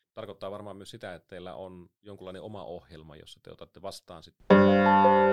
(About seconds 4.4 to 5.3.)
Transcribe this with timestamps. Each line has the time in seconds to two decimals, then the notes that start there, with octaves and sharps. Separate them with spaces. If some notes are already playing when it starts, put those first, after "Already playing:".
4.50 G2 C5
4.68 F5
4.86 A5
5.05 C5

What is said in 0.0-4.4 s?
Tarkoittaa varmaan myös sitä, että teillä on jonkunlainen oma ohjelma, jossa te otatte vastaan sit